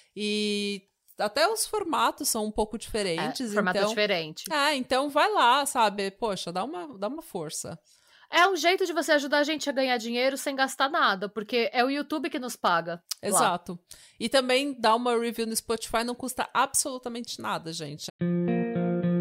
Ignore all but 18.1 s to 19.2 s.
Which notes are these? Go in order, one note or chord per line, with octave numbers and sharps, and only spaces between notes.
F3
A#3
F3
F3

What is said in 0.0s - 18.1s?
e até os formatos são um pouco diferentes. É, formato então, diferente. é, então vai lá, sabe? Poxa, dá uma, dá uma força. É um jeito de você ajudar a gente a ganhar dinheiro sem gastar nada, porque é o YouTube que nos paga. Exato. Lá. E também dar uma review no Spotify não custa absolutamente nada, gente.